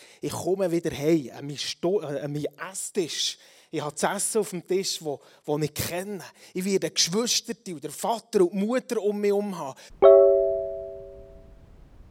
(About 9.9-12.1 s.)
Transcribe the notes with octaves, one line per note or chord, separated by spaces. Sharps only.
G4 C#5 E5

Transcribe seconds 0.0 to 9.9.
Ich komme wieder heim, an meinen, Sto an meinen Esstisch. Ich habe das Essen auf dem Tisch, das ich kenne. Ich werde Geschwister und der Vater und die Mutter um mich herum haben.